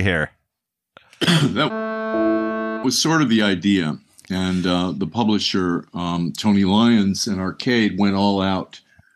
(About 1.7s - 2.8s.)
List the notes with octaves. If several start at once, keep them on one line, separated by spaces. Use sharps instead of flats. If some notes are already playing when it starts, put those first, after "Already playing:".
Already playing: A3
E4